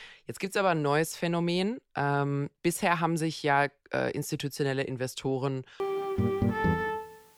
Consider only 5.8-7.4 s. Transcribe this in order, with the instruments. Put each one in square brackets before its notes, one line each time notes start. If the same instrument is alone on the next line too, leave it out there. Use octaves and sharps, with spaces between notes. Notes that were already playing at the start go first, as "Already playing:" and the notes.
Already playing: [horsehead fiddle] G4
[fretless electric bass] G2 A#2 [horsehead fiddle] G4
[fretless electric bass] G2 A#2
[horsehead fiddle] A4
[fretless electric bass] E2 G2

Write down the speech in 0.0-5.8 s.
Jetzt gibt es aber ein neues Phänomen. Ähm, bisher haben sich ja äh, institutionelle Investoren